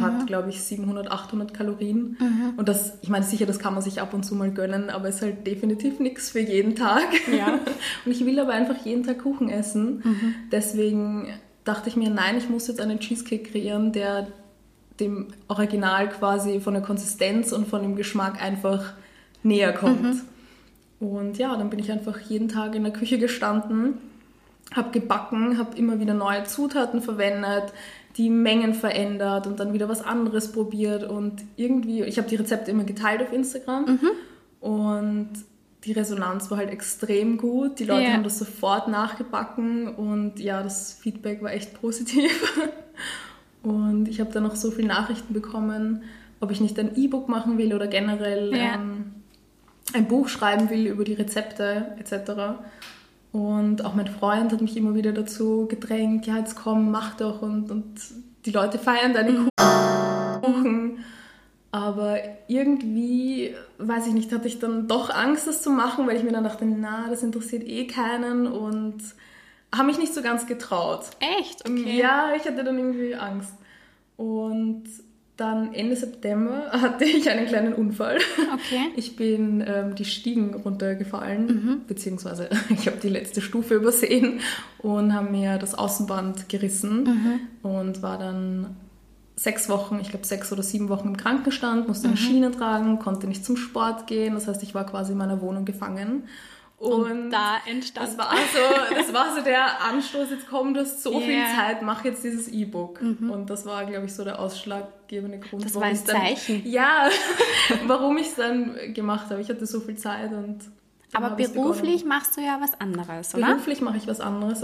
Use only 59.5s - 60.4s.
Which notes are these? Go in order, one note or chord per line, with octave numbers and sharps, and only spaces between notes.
C#3 F#3 G3 A3 A#3 D#4